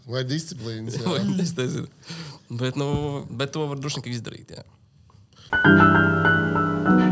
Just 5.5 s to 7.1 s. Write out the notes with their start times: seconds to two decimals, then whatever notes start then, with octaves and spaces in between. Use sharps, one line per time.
5.53 F#6
5.65 G2 E3 G3 F6 G6
5.80 E6 F#6
5.95 F6 G6
6.25 E6 F#6
6.55 E6 F#6
6.85 D#3 F#3 B3 E6 F#6